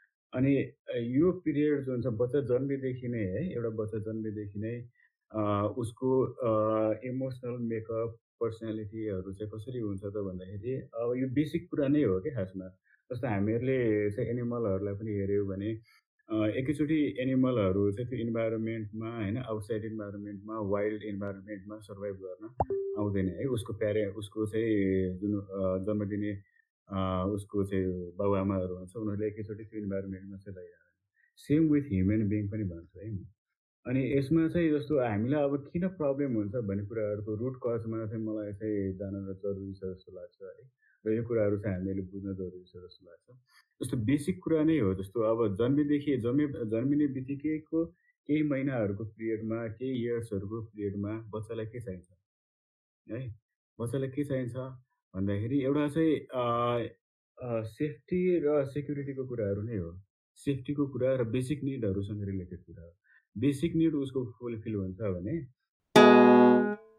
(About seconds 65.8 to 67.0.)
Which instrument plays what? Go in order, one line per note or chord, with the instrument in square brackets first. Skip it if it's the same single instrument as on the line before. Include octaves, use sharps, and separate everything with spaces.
[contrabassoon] B2 [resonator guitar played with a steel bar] G#3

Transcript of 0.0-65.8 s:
अनि यो पिरियड जुन छ बच्चा जन्मेदेखि नै है एउटा बच्चा जन्मेदेखि नै उसको इमोसनल मेकअप पर्सनालिटीहरू चाहिँ कसरी हुन्छ त भन्दाखेरि अब यो बेसिक कुरा नै हो कि खासमा। जस्तो हामीहरूले चाहिँ एनिमलहरूलाई पनि हेऱ्यौँ भने एकैचोटि एनिमलहरू चाहिँ त्यो इन्भाइरोमेन्टमा होइन आउटसाइड इन्भाइरोमेन्टमा वाइल्ड इन्भाइरोमेन्टमा सर्भाइभ गर्न आउँदैन है। उसको प्यारे उसको चाहिँ जुन जन्म दिने उसको चाहिँ बाबुआमाहरू हुन्छ उनीहरूले एकैचोटि त्यो इन्भाइरोमेन्टमा चाहिँ लैजाँदैन सेम विथ ह्युमन बिङ पनि भन्छु है। म अनि यसमा चाहिँ जस्तो हामीलाई अब किन प्रब्लम हुन्छ भन्ने कुराहरूको रुट कजमा चाहिँ मलाई चाहिँ जान जरुरी छ जस्तो लाग्छ है। र यो कुराहरू चाहिँ हामीले बुझ्न जरुरी छ जस्तो लाग्छ। जस्तो बेसिक कुरा नै हो जस्तो अब जन्मेदेखि जन्मे जन्मिने बित्तिकैको केही महिनाहरूको पिरियडमा केही इयर्सहरूको पिरियडमा बच्चालाई के चाहिन्छ? है? बच्चालाई के चाहिन्छ? भन्दाखेरि एउटा चाहिँ सेफ्टी र सेक्युरिटीको कुराहरू नै हो। सेफ्टीको कुरा र बेसिक निडहरूसँग रिलेटेड कुरा हो। बेसिक निड उसको फुलफिल हुन्छ भने